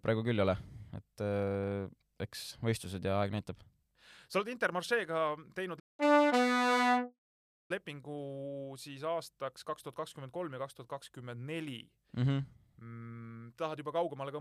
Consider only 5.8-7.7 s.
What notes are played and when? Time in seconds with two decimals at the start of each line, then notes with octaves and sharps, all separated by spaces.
6.01 D4
6.33 B3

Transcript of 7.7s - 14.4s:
lepingu siis aastaks kaks tuhat kakskümmend kolm ja kaks tuhat kakskümmend neli. Mhm. Mm, tahad juba kaugemale ka